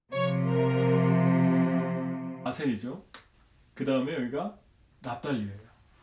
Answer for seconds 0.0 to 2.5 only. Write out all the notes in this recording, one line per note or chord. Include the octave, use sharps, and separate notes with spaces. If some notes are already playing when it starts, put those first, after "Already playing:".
C3 F3 C#5
A#4